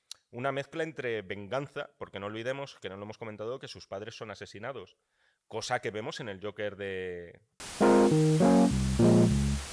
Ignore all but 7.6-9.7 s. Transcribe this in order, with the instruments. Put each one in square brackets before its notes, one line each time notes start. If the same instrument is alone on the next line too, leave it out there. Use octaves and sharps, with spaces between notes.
[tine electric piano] G#3 C4 F4 A#4
D#3
F#3 A#3 C#4
C2
A#2 F3 G#3
C#2